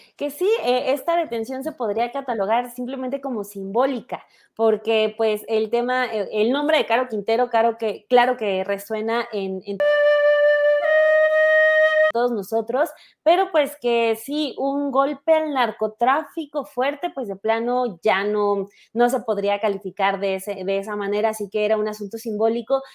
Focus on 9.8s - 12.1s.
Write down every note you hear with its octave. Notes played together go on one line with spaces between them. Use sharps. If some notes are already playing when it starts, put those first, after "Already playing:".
Already playing: D5
F5
D#5
D#5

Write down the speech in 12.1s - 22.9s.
todos nosotros, pero pues que sí, un golpe al narcotráfico fuerte, pues de plano ya no, no se podría calificar de, ese, de esa manera, así que era un asunto simbólico.